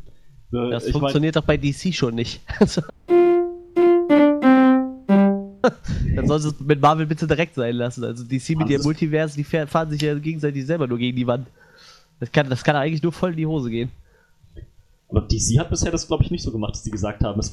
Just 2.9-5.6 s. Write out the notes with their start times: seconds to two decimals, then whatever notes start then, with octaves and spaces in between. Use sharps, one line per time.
3.10 F4
3.76 F4
4.10 D4
4.43 C4
5.09 G3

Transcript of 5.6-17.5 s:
Dann soll es mit Marvel bitte direkt sein lassen. Also DC mit ihrem Multiverse, die fahren sich ja gegenseitig selber nur gegen die Wand. Das kann, das kann eigentlich nur voll in die Hose gehen. Aber DC hat bisher das, glaube ich, nicht so gemacht, dass sie gesagt haben, es